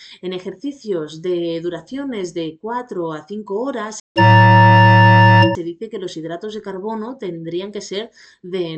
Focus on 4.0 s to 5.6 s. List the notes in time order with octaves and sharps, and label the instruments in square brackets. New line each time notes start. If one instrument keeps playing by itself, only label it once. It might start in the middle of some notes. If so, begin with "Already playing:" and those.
[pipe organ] A2 F#3 A#5 A6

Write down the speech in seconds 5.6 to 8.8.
se dice que los hidratos de carbono tendrían que ser de